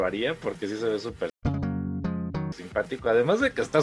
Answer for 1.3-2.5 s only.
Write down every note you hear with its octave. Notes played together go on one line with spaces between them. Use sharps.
F2 C#3 A#3
G#3
F#3 A#3
F3 G#3
D#3 F#3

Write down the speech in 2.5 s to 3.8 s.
simpático. Además de que está